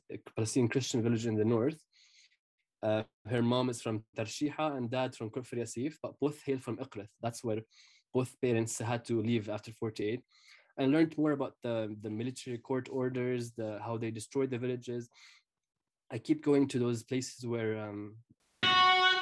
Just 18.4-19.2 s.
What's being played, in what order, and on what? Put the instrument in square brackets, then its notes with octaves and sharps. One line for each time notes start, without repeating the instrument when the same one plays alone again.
[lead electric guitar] F#4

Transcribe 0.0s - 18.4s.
Palestinian Christian village in the north. Uh, her mom is from Tarshiha and dad from Kufr Yasif, but both hail from Iqrit. That's where both parents had to leave after 48. I learned more about the, the military court orders, the how they destroyed the villages. I keep going to those places where um,